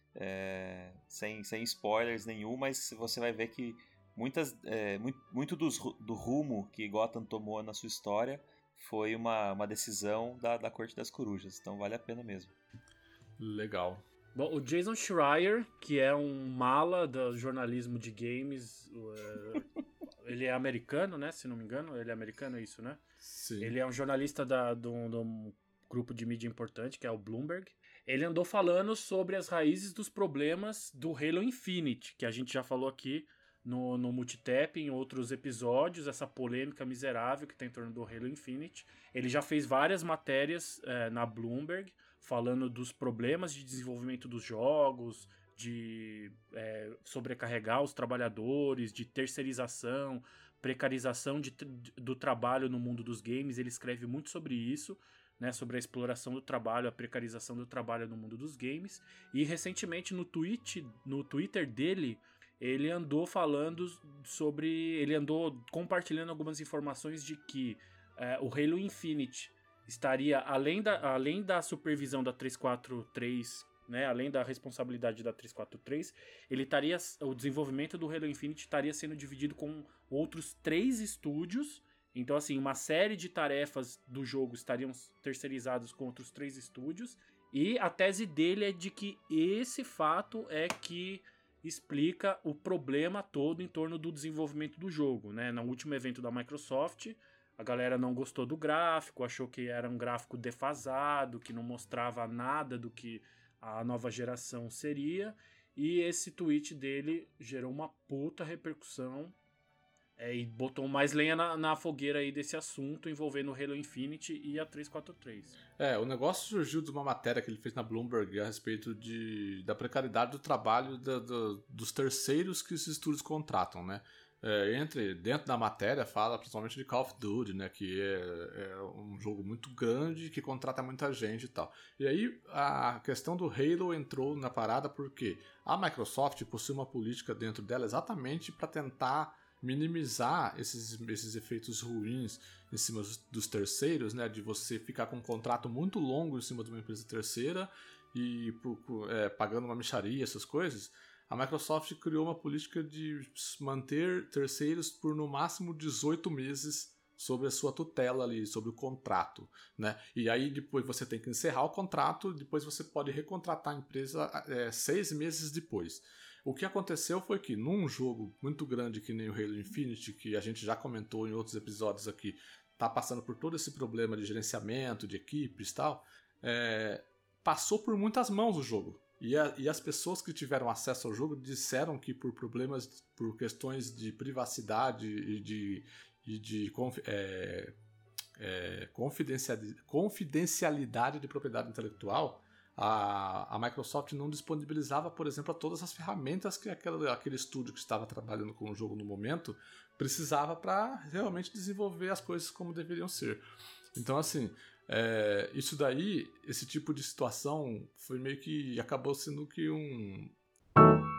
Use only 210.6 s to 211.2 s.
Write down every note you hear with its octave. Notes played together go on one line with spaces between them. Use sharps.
E2 D#3 F#3 A3 C#6 E6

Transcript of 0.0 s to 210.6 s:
É, sem, sem spoilers nenhum, mas você vai ver que muitas, é, muito, dos, do rumo que Gotham tomou na sua história foi uma, uma decisão da, da Corte das Corujas, então vale a pena mesmo. Legal. Bom, o Jason Schreier, que é um mala do jornalismo de games, é, ele é americano, né? Se não me engano, ele é americano, é isso, né? Sim. Ele é um jornalista da, de, um, de um grupo de mídia importante, que é o Bloomberg. Ele andou falando sobre as raízes dos problemas do Halo Infinite, que a gente já falou aqui no, no Multitap, em outros episódios, essa polêmica miserável que tem em torno do Halo Infinite. Ele já fez várias matérias é, na Bloomberg, falando dos problemas de desenvolvimento dos jogos, de é, sobrecarregar os trabalhadores, de terceirização, precarização de, do trabalho no mundo dos games. Ele escreve muito sobre isso, né, sobre a exploração do trabalho, a precarização do trabalho no mundo dos games. E recentemente no tweet, no Twitter dele, ele andou falando sobre, ele andou compartilhando algumas informações de que é, o Halo Infinite estaria além da, além da supervisão da 343 né, além da responsabilidade da 343, ele estaria o desenvolvimento do Halo Infinite estaria sendo dividido com outros três estúdios. Então, assim, uma série de tarefas do jogo estariam terceirizadas com outros três estúdios. E a tese dele é de que esse fato é que explica o problema todo em torno do desenvolvimento do jogo. Né? No último evento da Microsoft, a galera não gostou do gráfico, achou que era um gráfico defasado, que não mostrava nada do que a nova geração seria. E esse tweet dele gerou uma puta repercussão é, e botou mais lenha na, na, fogueira aí desse assunto envolvendo o Halo Infinite e a 343. É, o negócio surgiu de uma matéria que ele fez na Bloomberg a respeito de, da precariedade do trabalho da, da, dos terceiros que esses estúdios contratam, né? é, entre dentro da matéria fala principalmente de Call of Duty, né, que é, é, um jogo muito grande que contrata muita gente e tal. E aí a questão do Halo entrou na parada porque a Microsoft possui uma política dentro dela exatamente para tentar minimizar esses, esses efeitos ruins em cima dos terceiros, né, de você ficar com um contrato muito longo em cima de uma empresa terceira e é, pagando uma micharia, essas coisas a Microsoft criou uma política de manter terceiros por no máximo 18 meses sobre a sua tutela ali, sobre o contrato, né? E aí depois você tem que encerrar o contrato, depois você pode recontratar a empresa é, seis meses depois. O que aconteceu foi que num jogo muito grande que nem o Halo Infinite, que a gente já comentou em outros episódios aqui, tá passando por todo esse problema de gerenciamento, de equipes e tal, é, passou por muitas mãos o jogo. E, a, e, as pessoas que tiveram acesso ao jogo disseram que por problemas, por questões de privacidade e de, e de é, é, confidencialidade de propriedade intelectual, a, a, Microsoft não disponibilizava, por exemplo, todas as ferramentas que aquele, aquele estúdio que estava trabalhando com o jogo no momento precisava para realmente desenvolver as coisas como deveriam ser. Então, assim, É, isso daí, esse tipo de situação, foi meio que acabou sendo que um,